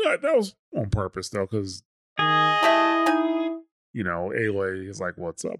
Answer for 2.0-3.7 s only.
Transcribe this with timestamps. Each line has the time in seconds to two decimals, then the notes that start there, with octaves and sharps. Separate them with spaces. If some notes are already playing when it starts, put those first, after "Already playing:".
2.19 D#3 G#4 D#5
2.63 A3 E4 G4 E5
3.06 D#4 G#5